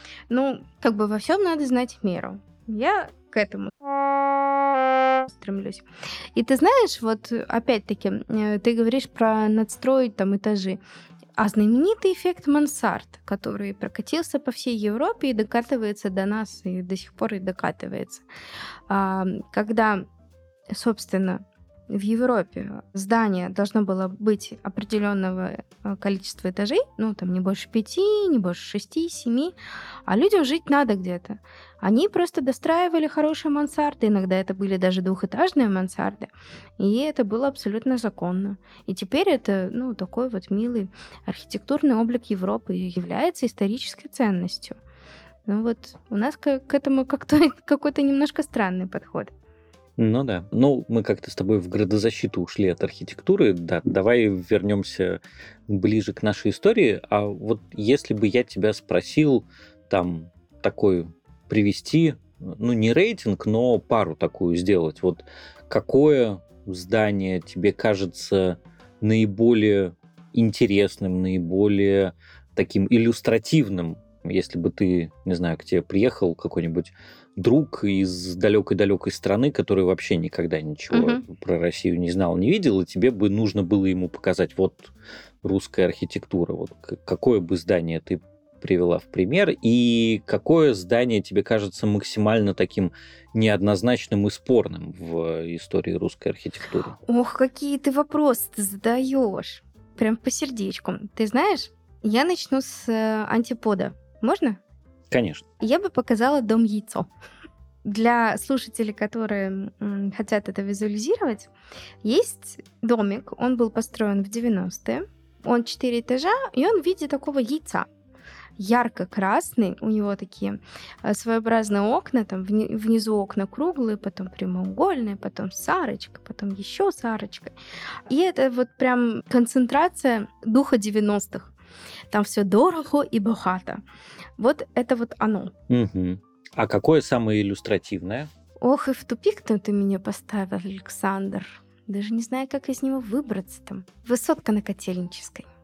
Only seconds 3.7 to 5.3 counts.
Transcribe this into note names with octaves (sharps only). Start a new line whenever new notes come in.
C#4
C4